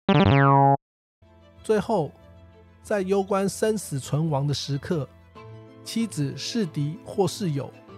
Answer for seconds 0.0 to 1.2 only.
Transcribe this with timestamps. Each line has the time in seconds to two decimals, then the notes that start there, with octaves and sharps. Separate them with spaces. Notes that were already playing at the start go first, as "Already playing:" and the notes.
0.09 G3
0.14 D3
0.20 G3
0.25 G2
0.31 C#3